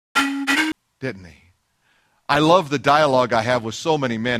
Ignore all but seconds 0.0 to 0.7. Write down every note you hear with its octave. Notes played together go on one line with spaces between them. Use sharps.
C#4
C#4
D#4